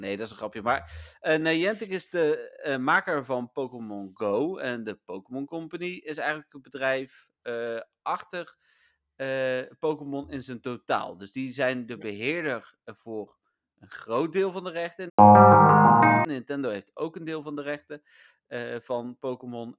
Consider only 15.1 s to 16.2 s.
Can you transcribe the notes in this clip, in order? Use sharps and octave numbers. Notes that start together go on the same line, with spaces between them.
G#2
G3
D#3
G#3
A#2
D#4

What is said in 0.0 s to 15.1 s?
Nee, dat is een grapje. Maar eh, Niantic is de eh, maker van Pokémon Go. En de Pokémon Company is eigenlijk het bedrijf eh, achter Pokémon in zijn totaal. Dus die zijn de beheerder eh, voor een groot deel van de rechten.